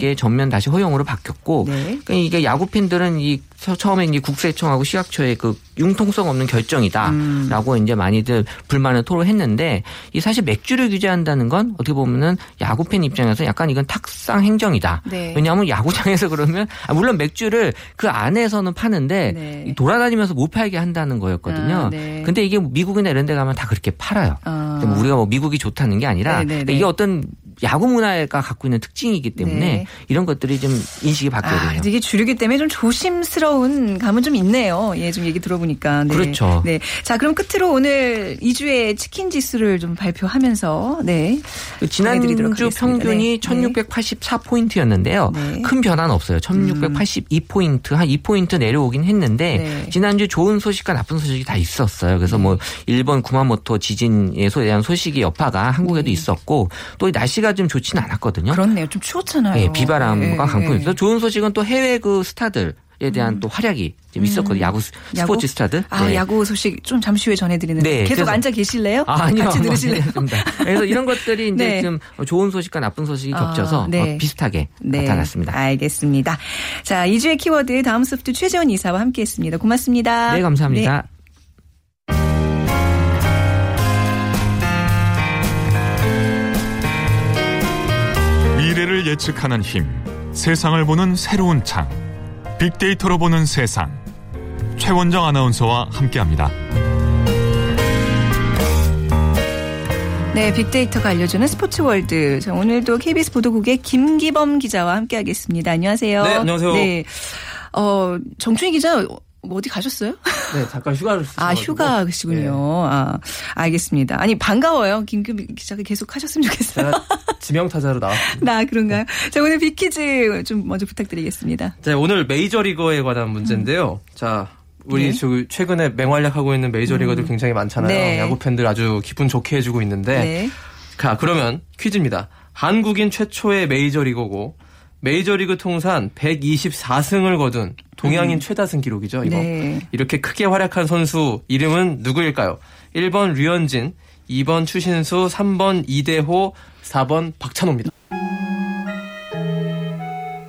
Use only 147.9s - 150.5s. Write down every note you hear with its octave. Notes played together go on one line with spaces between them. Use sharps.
F#3 G3 F4 G#5
D#5 F6 A#6 B6
E3 G#4 A4
F#5